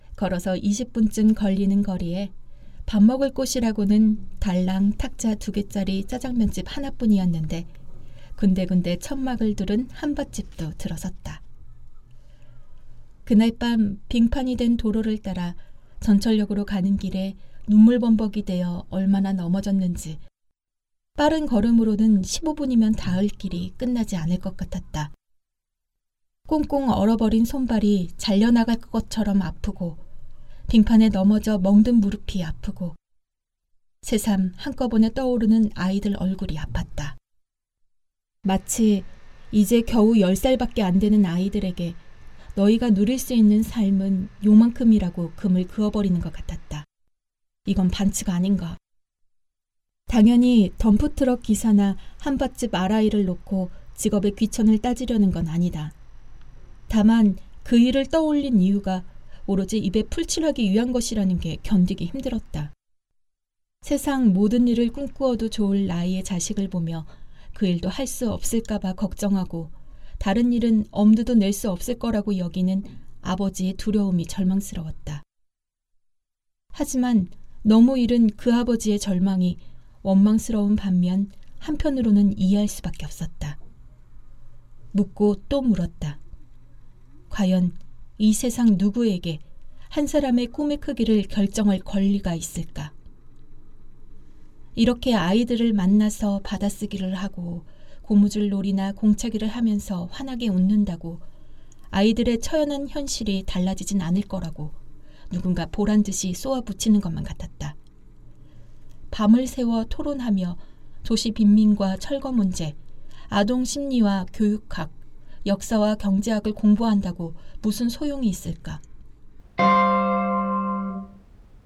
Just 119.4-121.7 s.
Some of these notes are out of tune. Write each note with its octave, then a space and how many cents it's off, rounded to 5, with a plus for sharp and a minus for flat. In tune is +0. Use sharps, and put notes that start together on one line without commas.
G3 +0 C5 +0 F5 +5